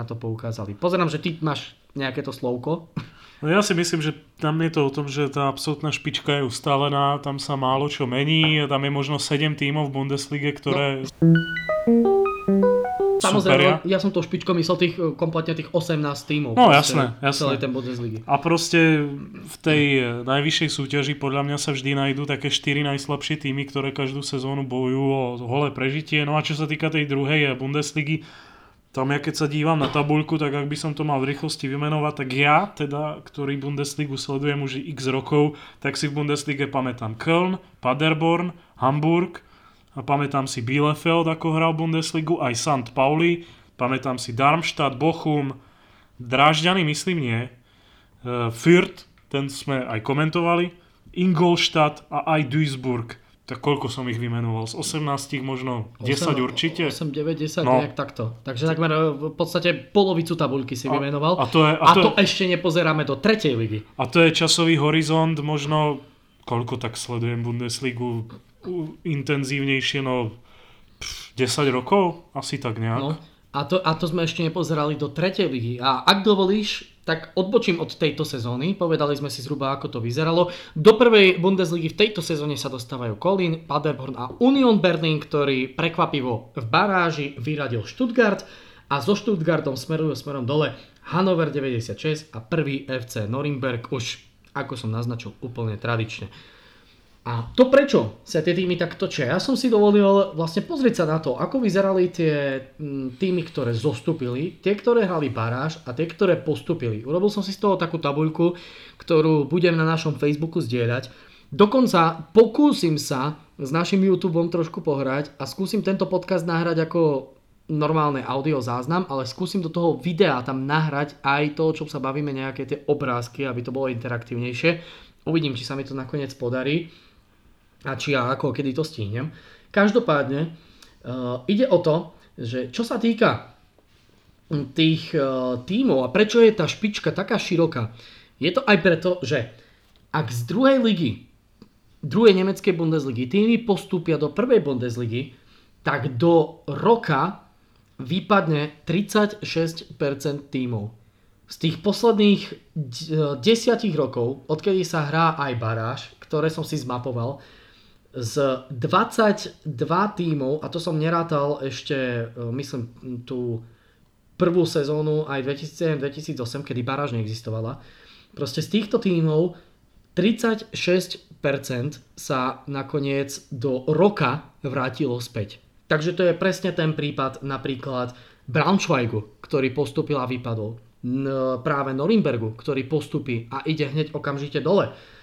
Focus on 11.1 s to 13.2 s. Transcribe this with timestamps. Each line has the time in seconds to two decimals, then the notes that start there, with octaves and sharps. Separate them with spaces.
11.22 E3
11.35 F#6
11.56 B6
11.69 D#5
11.87 A#3
12.05 G4
12.25 D#6
12.48 G3
12.63 B4
12.84 F#5
13.00 G4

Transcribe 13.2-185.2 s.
superia. samozrejme, ja som to špičkou myslel tých, e, kompletne tých 18 tímov. No, jasné, jasné. Ten Bundesligy. A proste v tej najvyššej súťaži podľa mňa sa vždy nájdú také 4 najslabšie týmy, ktoré každú sezónu bojujú o holé prežitie. No a čo sa týka tej druhej Bundesligy, tam ja keď sa dívam na tabuľku, tak ak by som to mal v rýchlosti vymenovať, tak ja, teda, ktorý Bundesligu sledujem už x rokov, tak si v Bundeslige pamätám Köln, Paderborn, Hamburg, a pamätám si Bielefeld, ako hral Bundesligu, aj St. Pauli, pamätám si Darmstadt, Bochum, Drážďany, myslím nie, e, Fürth, ten sme aj komentovali, Ingolstadt a aj Duisburg. Tak koľko som ich vymenoval? Z 18 možno 10 určite? 8, 9, 10, No. nejak takto. Takže takmer e, v podstate polovicu tabuľky si A- vymenoval. a to je- a a to to je- ešte nepozeráme do tretej ligy. A to je časový horizont možno, koľko tak sledujem Bundesligu intenzívnejšie, no pff, 10 rokov? Asi tak nejak. No. A to, a to sme ešte nepozerali do tretej ligy. A ak dovolíš, tak odbočím od tejto sezóny. Povedali sme si zhruba, ako to vyzeralo. Do prvej Bundesligy v tejto sezóne sa dostávajú Kolín, Paderborn a Union Berlin, ktorý prekvapivo v baráži vyradil Stuttgart a so Stuttgartom smerujú smerom dole Hannover 96 a prvý FC Norimberg už, ako som naznačil, úplne tradične. A to prečo sa tie týmy tak točia? Ja som si dovolil vlastne pozrieť sa na to, ako vyzerali tie mm, týmy, ktoré zostúpili, tie, ktoré hrali baráž a tie, ktoré postupili. Urobil som si z toho takú tabuľku, ktorú budem na našom Facebooku zdieľať. Dokonca pokúsim sa s našim YouTubeom trošku pohrať a skúsim tento podcast nahrať ako normálne audio záznam, ale skúsim do toho videa tam nahrať aj to, čo sa bavíme, nejaké tie obrázky, aby to bolo interaktívnejšie. Uvidím, či sa mi to nakoniec podarí a či ja ako kedy to stihnem. Každopádne uh, ide o to, že čo sa týka tých uh, tímov a prečo je tá špička taká široká, je to aj preto, že ak z druhej ligy, druhej nemeckej Bundesligy týmy postúpia do prvej Bundesligy, tak do roka vypadne 36% tímov. Z tých posledných desiatich rokov, odkedy sa hrá aj baráž, ktoré som si zmapoval, z 22 tímov, a to som nerátal ešte, e, myslím, tú prvú sezónu aj 2007-2008, kedy baráž neexistovala, proste z týchto tímov 36% sa nakoniec do roka vrátilo späť. Takže to je presne ten prípad napríklad Braunschweigu, ktorý postupil a vypadol. Práve Norimbergu, ktorý postupí a ide hneď okamžite dole